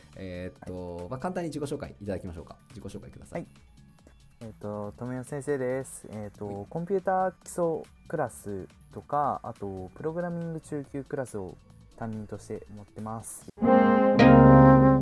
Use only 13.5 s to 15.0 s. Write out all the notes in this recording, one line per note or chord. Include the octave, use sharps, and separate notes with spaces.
G#3 A#3 C4
C#2 C#3 G3 A#3 C4 D#4